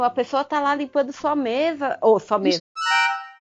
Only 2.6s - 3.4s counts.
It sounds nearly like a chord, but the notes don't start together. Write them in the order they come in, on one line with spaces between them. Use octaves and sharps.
E6 F#6 A#5 G5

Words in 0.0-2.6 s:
A pessoa tá lá limpando sua mesa. Ou sua mesa.